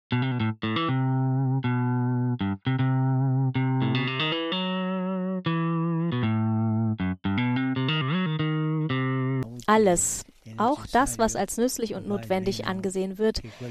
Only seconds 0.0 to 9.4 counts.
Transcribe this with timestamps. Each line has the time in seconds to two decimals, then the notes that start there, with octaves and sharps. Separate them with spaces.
0.12 B2
0.22 C3
0.31 B2
0.40 A2
0.63 A2
0.76 E3
0.89 C3
1.64 B2
2.41 G2
2.67 C3
2.79 C3
3.55 C3
3.82 A2
3.95 B2
4.07 C3
4.19 D#3
4.32 E3
4.52 F#3
5.46 E3
6.12 B2
6.23 A2
7.00 F#2
7.25 G2
7.37 B2
7.56 C3
7.76 C3
7.88 D#3
8.01 C3
8.13 F#3
8.26 D#3
8.39 D#3
8.90 C3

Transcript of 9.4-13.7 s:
alles, auch das, was als nützlich und notwendig angesehen wird,